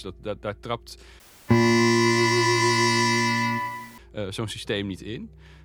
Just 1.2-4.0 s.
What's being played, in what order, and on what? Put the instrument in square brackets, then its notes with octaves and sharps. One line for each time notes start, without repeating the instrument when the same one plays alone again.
[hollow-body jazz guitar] A#2 [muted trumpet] D4 [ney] F4 [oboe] B5